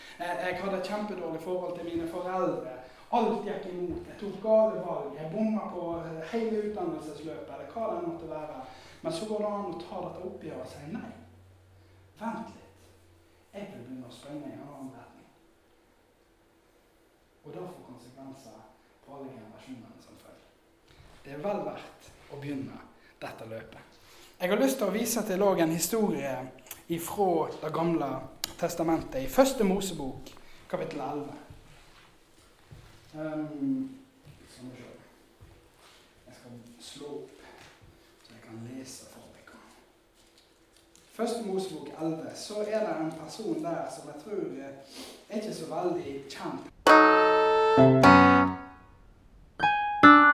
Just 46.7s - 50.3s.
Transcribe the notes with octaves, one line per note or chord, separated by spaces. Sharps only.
F#3 D#4 A4
C3 E5
F#2 B3 C#4
G#5 G6
D4 E6 F#6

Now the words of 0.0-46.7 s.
Jeg, jeg hadde et kjempedårlig forhold til mine foreldre. Alt gikk imot. Jeg tok gale valg. Jeg bomma på hele utdannelsesløpet, eller hva det måtte være. Men så går det an å ta dette oppgjøret og si nei. Vent litt. Jeg vil begynne å springe i en annen retning. Og det får konsekvenser på alle generasjonene som følger. Det er vel verdt å begynne dette løpet. Jeg har lyst til å vise til en historie fra Det gamle testamentet, i første Mosebok, kapittel 11. Um, jeg skal slå opp, så jeg kan lese for dere. Første Mosebok 11, så er det en person der som jeg tror er ikke så veldig kjent.